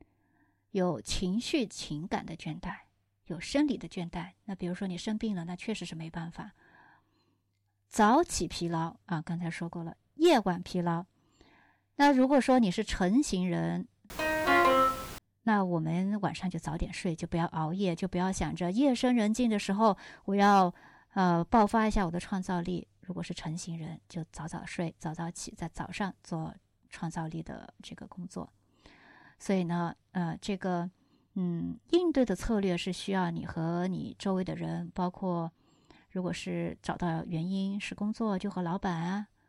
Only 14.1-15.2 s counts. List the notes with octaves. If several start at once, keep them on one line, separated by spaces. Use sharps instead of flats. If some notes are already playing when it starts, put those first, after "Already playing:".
D#4
C#4 F4
C4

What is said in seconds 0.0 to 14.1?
有情绪情感的倦怠，有生理的倦怠。那比如说你生病了，那确实是没办法。早起疲劳啊，刚才说过了，夜晚疲劳。那如果说你是成型人。